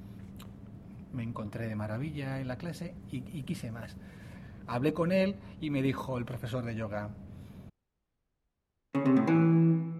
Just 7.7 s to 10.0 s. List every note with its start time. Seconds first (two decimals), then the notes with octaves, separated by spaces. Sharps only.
8.95 C#3
9.06 C3
9.16 A2
9.27 E3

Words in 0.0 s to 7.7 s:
me encontré de maravilla en la clase y, y, quise más. Hablé con él y me dijo el profesor de yoga,